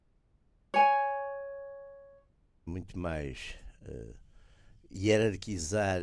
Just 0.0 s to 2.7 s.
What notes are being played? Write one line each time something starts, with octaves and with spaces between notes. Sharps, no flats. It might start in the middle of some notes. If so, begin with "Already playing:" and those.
C#5 G#5